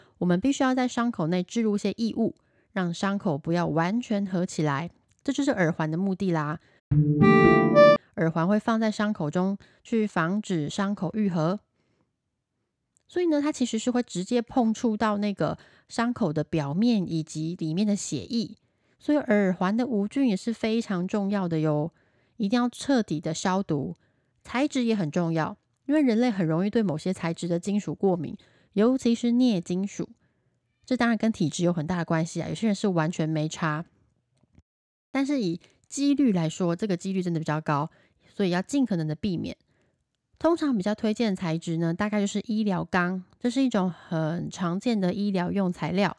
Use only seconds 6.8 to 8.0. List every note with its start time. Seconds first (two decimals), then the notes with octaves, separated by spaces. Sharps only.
6.91 D3 D#3
7.21 F3 A3 A#3 G4
7.43 D4 E4 F4
7.74 D5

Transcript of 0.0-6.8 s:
我们必须要在伤口内置入一些异物，让伤口不要完全合起来。这就是耳环的目的啦。